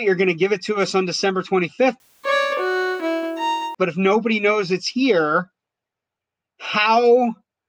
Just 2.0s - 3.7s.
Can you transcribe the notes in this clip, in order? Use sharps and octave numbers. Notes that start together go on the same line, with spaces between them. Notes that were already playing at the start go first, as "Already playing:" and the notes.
C#5 D5
F#4
E4
A#5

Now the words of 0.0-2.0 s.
You're going to give it to us on December 25th.